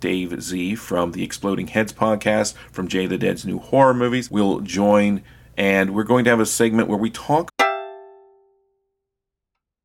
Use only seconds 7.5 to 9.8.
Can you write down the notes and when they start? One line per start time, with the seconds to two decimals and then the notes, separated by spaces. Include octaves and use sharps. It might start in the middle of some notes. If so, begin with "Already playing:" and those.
7.59 G4 E5 F5 A5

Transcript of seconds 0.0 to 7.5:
Dave Zee from the Exploding Heads podcast from Jay the Dead's new horror movies, will join. And we're going to have a segment where we talk